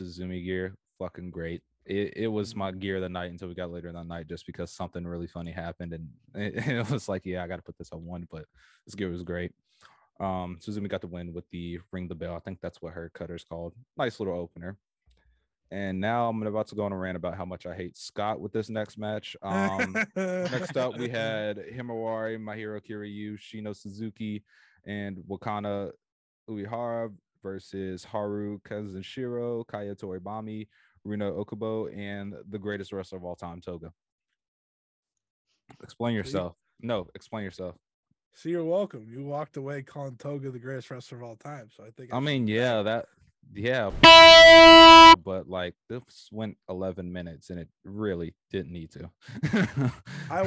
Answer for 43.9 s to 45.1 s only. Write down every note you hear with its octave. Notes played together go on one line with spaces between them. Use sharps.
E4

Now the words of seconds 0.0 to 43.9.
is Zumi gear. Fucking great. It, it was my gear of the night until we got later in the night just because something really funny happened and it, it was like, yeah, I gotta put this on one, but this gear was great. Um Suzume got the win with the ring the bell. I think that's what her cutter's called. Nice little opener. And now I'm about to go on a rant about how much I hate Scott with this next match. Um Next up, we had Himawari, Mahiro Kiryu, Shino Suzuki, and Wakana Uehara versus Haru Kazashiro, Kaya Toribami, Runa Okubo, and the greatest wrestler of all time, Toga. Explain yourself. No, explain yourself. So you're welcome. You walked away calling Toga the greatest wrestler of all time. So I think I mean, yeah, that, yeah,